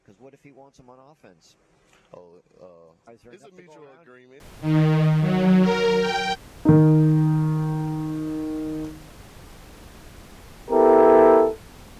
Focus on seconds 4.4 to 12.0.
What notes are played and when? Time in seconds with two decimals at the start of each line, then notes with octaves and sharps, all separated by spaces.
4.61 D#3
5.20 F#3
5.61 A#4
6.00 G5
6.65 D#3 D#4
10.71 B3 E4 G4 A4 A#4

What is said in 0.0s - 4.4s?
Because what if he wants them on offense? Oh, uh, it's a enough to go mutual agreement.